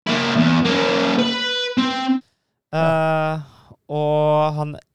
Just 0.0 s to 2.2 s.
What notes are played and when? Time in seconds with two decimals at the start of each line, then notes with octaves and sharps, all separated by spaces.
0.07 A#3 E4
0.36 E2
0.65 A#3 C#4
1.19 B4 B5
1.78 C4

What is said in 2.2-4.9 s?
Eh, og han